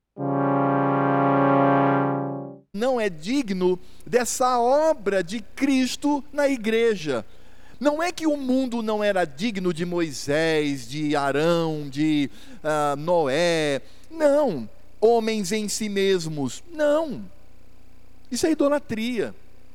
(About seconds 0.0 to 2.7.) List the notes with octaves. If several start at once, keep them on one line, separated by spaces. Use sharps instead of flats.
C#3 F3 G3 C#4